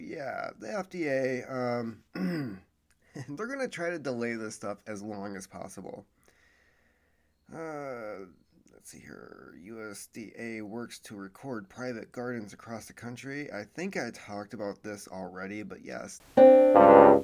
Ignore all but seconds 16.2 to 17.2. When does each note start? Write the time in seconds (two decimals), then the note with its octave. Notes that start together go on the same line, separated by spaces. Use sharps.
16.37 C4 D4
16.76 C#2 G2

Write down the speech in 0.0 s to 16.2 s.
yeah, the FDA, um, they're gonna try to delay this stuff as long as possible. Uh, let's see here. USDA works to record private gardens across the country. I think I talked about this already, but yes,